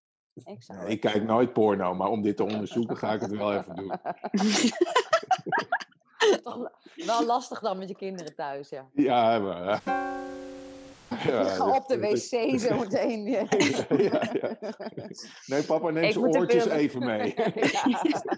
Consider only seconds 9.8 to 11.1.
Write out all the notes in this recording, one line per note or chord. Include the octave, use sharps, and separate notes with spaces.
C#4 F#4 C5 G5